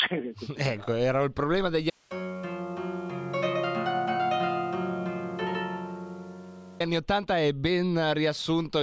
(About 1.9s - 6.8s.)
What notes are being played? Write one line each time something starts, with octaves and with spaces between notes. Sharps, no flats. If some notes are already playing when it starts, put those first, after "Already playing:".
F#2 C#5
F3
F#2
C#3
C#5
F3 D#5
D#5
F5
A2
F#5
A2 F#5
F5
D#5
F3 F5
F#2
F3
F#2 A4
A#4
A4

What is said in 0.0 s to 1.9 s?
Cioè, Ecco, era il problema degli